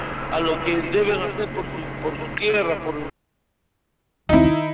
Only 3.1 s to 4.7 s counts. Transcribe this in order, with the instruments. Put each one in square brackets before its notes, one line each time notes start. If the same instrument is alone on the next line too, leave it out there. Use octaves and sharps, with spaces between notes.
[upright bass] D#2 C4 [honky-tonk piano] D#4 E4
[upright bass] D#3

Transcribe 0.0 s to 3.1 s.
a lo que deben hacer por su, por su tierra, por,